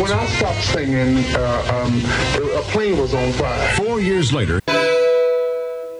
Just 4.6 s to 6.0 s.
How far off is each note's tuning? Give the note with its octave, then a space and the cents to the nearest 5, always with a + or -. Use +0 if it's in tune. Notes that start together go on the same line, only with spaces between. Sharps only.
E4 -20 B4 +0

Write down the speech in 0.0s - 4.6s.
When I stopped singing, uh, um, a plane was on fire. Four years later,